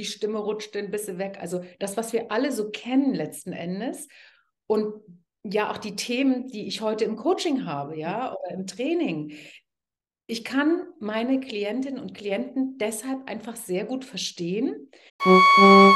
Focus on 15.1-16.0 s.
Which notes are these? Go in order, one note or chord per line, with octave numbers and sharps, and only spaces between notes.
F#3 C#6
G3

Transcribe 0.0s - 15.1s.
die Stimme rutschte ein bisschen weg. Also das, was wir alle so kennen letzten Endes. Und ja, auch die Themen, die ich heute im Coaching habe, ja, oder im Training, ich kann meine Klientinnen und Klienten deshalb einfach sehr gut verstehen,